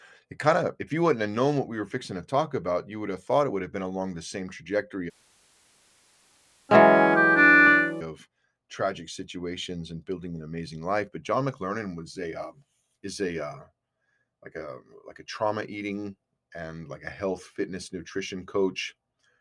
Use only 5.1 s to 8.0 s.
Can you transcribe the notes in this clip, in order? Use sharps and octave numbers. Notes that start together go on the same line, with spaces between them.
E3 F#3 G#3 C#4
G4
D4
D5